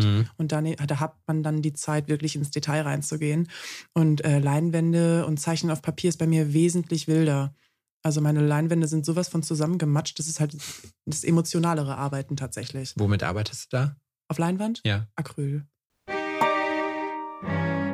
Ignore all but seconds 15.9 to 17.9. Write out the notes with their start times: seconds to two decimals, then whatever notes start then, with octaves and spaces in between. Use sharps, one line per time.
16.09 D#4 G4
16.41 D5 A#5
17.42 G2 E3 C#4